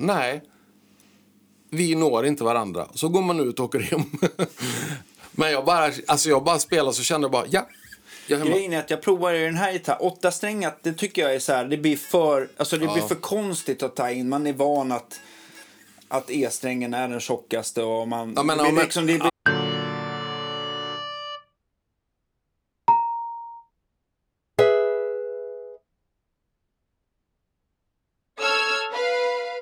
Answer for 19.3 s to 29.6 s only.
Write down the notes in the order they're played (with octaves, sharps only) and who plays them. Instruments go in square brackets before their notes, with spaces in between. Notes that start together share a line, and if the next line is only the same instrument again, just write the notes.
[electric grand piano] A#2 D3 F#3 [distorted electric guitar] D5 [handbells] G6
[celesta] A#5
[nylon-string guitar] G#4 B4 E5
[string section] A4 C#5 E6 F6 G#6
B4 F5